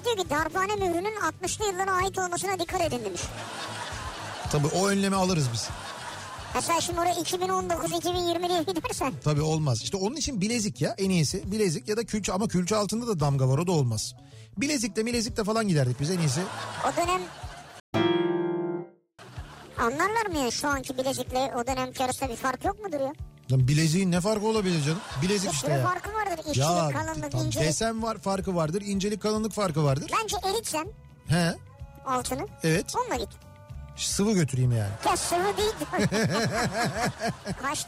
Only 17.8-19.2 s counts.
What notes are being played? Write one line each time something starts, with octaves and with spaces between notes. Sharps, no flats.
D#3 F3 G3 E4 G4 E5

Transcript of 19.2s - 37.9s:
anlarlar mı ya şu anki bilezikle o dönemki arasında bir fark yok mudur ya? Lan bileziğin ne farkı olabilir canım? Bilezik işte ya. farkı vardır. İşçilik, Ya kalınlık, tam incelik. desen var farkı vardır, incelik kalınlık farkı vardır. Bence eritsen He altını evet onunla git. Sıvı götüreyim yani. Ya sıvı değil. Kaç